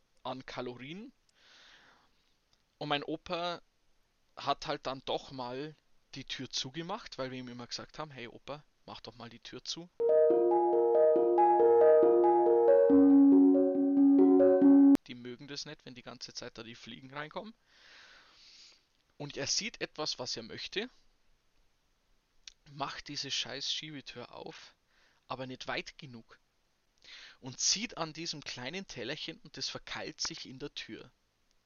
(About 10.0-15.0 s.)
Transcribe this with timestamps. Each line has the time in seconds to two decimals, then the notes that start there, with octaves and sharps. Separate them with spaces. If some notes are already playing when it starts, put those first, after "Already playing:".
Already playing: A#4
10.09 D#5
10.30 F4
10.51 G#5
10.73 A#4
10.95 D#5
11.16 F4
11.38 G#5
11.59 A#4
11.81 D#5
12.03 F4
12.24 G#5
12.46 A#4
12.68 C#5
12.90 C#4
13.10 C#4
13.32 F#4
13.54 C#5
13.75 C#4
13.97 C#4
14.19 F#4
14.40 C#5
14.62 C#4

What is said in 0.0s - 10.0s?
an Kalorien und mein Opa hat halt dann doch mal die Tür zugemacht, weil wir ihm immer gesagt haben, hey Opa, mach doch mal die Tür zu.